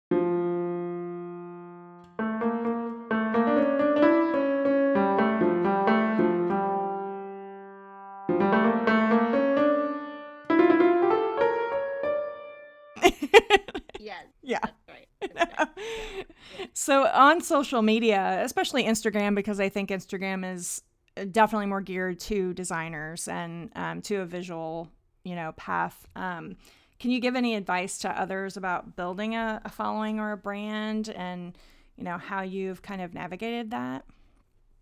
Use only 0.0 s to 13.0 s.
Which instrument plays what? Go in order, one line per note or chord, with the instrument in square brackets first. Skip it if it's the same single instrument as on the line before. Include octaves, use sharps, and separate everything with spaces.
[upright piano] F3
A3
A#3
A#3
A3
A#3
D4
C#4
D4
D4
E4
C#4
C#4
G3
A3
F3
G3
A3
F3
G3
F3
G3
A3
A#3
A3
A#3
C#4
D4
E4
F4
E4
F4
G4
A4
C#5
A#4
C#5
D5